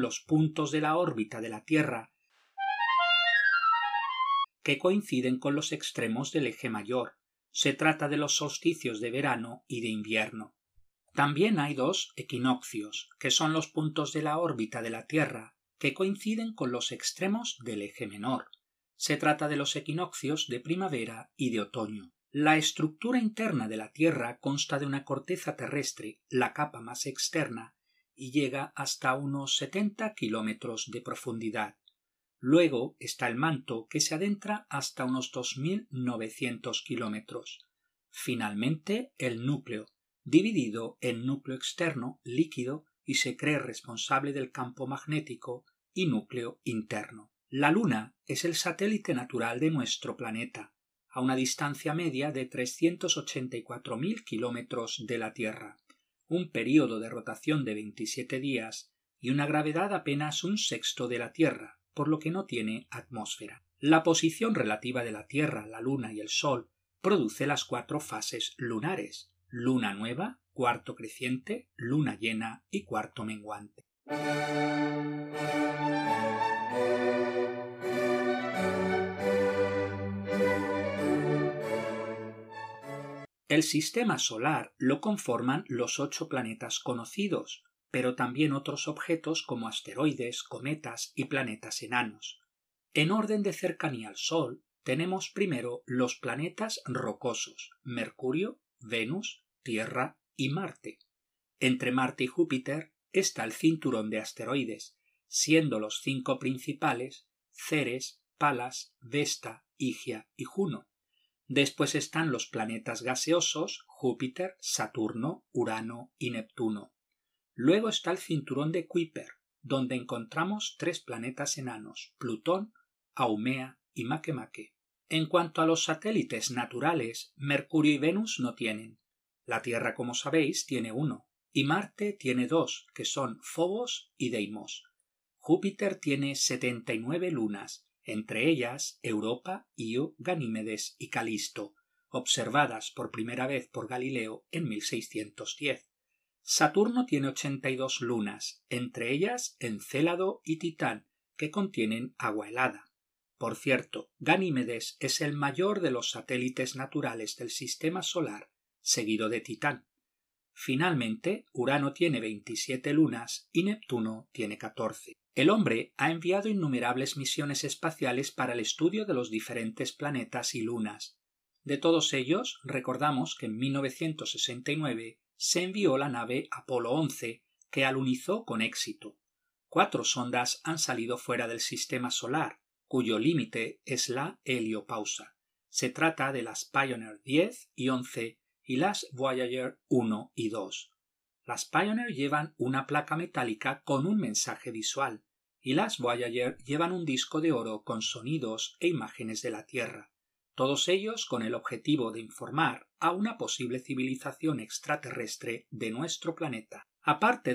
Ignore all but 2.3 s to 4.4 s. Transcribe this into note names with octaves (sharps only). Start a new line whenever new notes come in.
G5
G#5
A#5
C6
F5
A#6
G#6
G6
F6
E6
A#5
G#5
A#5
C#6
C6
C#6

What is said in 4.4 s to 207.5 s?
que coinciden con los extremos del eje mayor. Se trata de los solsticios de verano y de invierno. También hay dos equinoccios, que son los puntos de la órbita de la Tierra, que coinciden con los extremos del eje menor. Se trata de los equinoccios de primavera y de otoño. La estructura interna de la Tierra consta de una corteza terrestre, la capa más externa, y llega hasta unos 70 kilómetros de profundidad. Luego está el manto, que se adentra hasta unos 2.900 kilómetros. Finalmente, el núcleo, dividido en núcleo externo, líquido, y se cree responsable del campo magnético, y núcleo interno. La Luna es el satélite natural de nuestro planeta, a una distancia media de 384.000 kilómetros de la Tierra, un período de rotación de 27 días y una gravedad apenas un sexto de la Tierra, por lo que no tiene atmósfera. La posición relativa de la Tierra, la Luna y el Sol produce las cuatro fases lunares luna nueva, cuarto creciente, luna llena y cuarto menguante. El sistema solar lo conforman los ocho planetas conocidos, pero también otros objetos como asteroides, cometas y planetas enanos. En orden de cercanía al Sol, tenemos primero los planetas rocosos Mercurio, Venus, Tierra y Marte. Entre Marte y Júpiter está el cinturón de asteroides, siendo los cinco principales Ceres, Palas, Vesta, Higia y Juno. Después están los planetas gaseosos Júpiter, Saturno, Urano y Neptuno. Luego está el cinturón de Kuiper, donde encontramos tres planetas enanos, Plutón, Haumea y Makemake. En cuanto a los satélites naturales, Mercurio y Venus no tienen. La Tierra, como sabéis, tiene uno, y Marte tiene dos, que son Phobos y Deimos. Júpiter tiene setenta y nueve lunas, entre ellas Europa, Io, Ganímedes y Calisto, observadas por primera vez por Galileo en 1610. Saturno tiene 82 lunas, entre ellas Encélado y Titán, que contienen agua helada. Por cierto, Ganímedes es el mayor de los satélites naturales del sistema solar, seguido de Titán. Finalmente, Urano tiene 27 lunas y Neptuno tiene 14. El hombre ha enviado innumerables misiones espaciales para el estudio de los diferentes planetas y lunas. De todos ellos, recordamos que en 1969 se envió la nave Apolo 11, que alunizó con éxito. Cuatro sondas han salido fuera del sistema solar, cuyo límite es la heliopausa. Se trata de las Pioneer 10 y 11 y las Voyager 1 y 2. Las Pioneer llevan una placa metálica con un mensaje visual y las Voyager llevan un disco de oro con sonidos e imágenes de la Tierra, todos ellos con el objetivo de informar a una posible civilización extraterrestre de nuestro planeta. Aparte